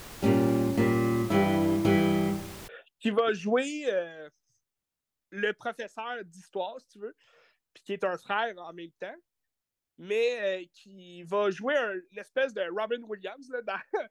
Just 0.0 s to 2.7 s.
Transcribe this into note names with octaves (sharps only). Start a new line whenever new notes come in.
A#2 G3 C#4
A#2 G3
G2 E3 G3 E4
G2 E3 G3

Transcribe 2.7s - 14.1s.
qui va jouer le professeur d'histoire, si tu veux, puis qui est un frère en même temps, mais qui va jouer un- une espèce de Robin Williams là, dans